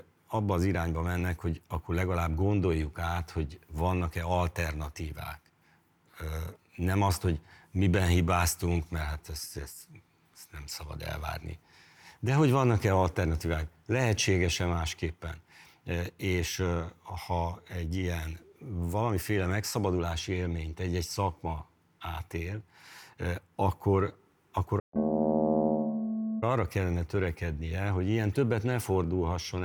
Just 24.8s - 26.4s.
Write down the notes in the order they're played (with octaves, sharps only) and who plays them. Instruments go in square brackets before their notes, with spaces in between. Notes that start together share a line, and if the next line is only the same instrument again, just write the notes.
[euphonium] D#2 [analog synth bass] A3